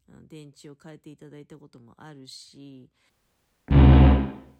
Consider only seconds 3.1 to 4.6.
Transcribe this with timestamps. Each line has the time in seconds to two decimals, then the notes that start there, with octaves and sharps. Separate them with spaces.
3.70 C#2 C3